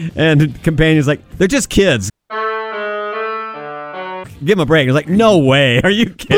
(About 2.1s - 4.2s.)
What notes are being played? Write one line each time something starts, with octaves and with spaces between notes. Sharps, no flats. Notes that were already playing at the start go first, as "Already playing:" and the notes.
A3
G#3
A3
D3
F#3